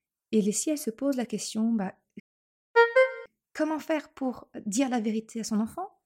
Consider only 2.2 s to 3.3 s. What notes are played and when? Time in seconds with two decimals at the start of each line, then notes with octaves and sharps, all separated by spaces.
2.76 A#4
2.96 C5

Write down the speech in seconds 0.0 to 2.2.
Et si elle se pose la question, bah,